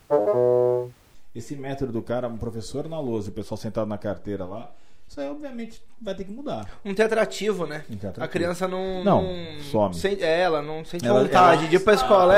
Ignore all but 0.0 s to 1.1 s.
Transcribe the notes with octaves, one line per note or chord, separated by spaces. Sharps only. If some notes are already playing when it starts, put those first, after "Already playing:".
D3
G#2
G#3
B2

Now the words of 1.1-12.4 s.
Esse método do cara, um professor na lousa, o pessoal sentado na carteira lá, isso aí obviamente vai ter que mudar. Não tem atrativo, né? Não tem atrativo. A criança não. Não, some. Sente, é, ela não sente Ela- vontade ela- de ir pra escola.